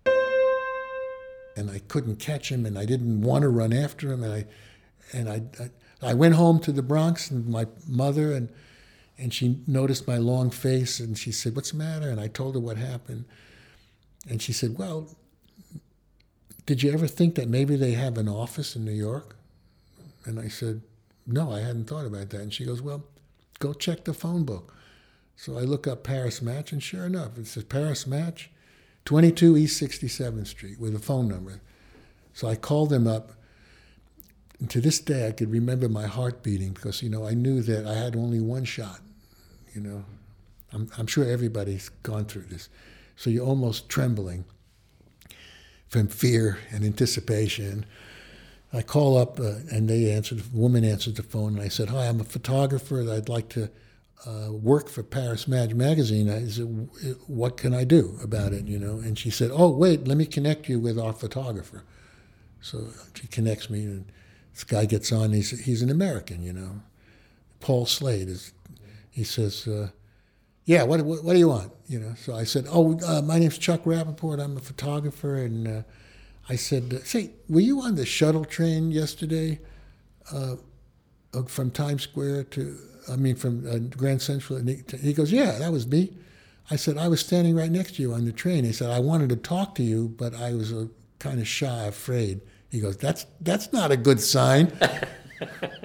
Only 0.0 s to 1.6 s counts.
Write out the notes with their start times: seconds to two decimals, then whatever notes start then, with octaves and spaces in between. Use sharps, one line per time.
0.06 C5